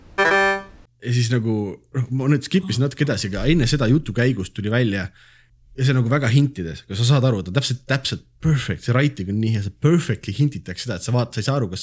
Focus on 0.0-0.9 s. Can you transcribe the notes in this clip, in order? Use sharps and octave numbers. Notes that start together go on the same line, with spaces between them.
G3
E3
G3